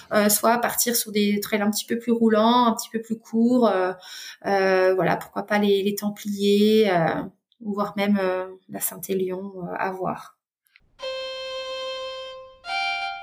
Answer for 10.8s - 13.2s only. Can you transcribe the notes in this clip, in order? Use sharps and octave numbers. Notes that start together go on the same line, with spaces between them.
C5
F5 G5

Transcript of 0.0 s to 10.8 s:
soit partir sur des trails un petit peu plus roulants, un petit peu plus courts. voilà, pourquoi pas les, les Templiers, ou voire même la Saint-Élion à voir.